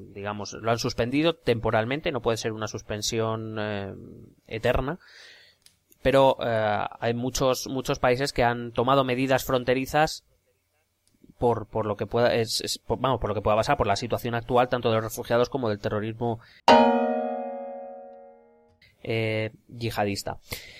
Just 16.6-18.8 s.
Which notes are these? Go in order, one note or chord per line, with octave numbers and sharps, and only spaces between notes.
A#3 B3 C#5 D#5 F#5 G#5 A#5